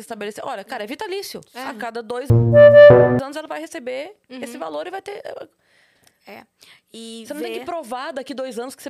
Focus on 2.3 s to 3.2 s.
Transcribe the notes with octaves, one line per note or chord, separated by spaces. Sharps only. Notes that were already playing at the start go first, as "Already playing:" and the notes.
Already playing: A#2
D5
D5
B2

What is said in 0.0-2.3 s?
estabelecer. Olha, cara, é vitalício. A cada dois